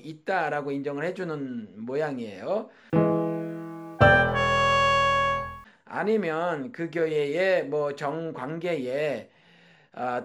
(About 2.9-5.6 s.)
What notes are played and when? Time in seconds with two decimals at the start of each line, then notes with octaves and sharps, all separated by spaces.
2.93 E3 G#3
4.01 E1 D5 G5 E6
4.35 C#5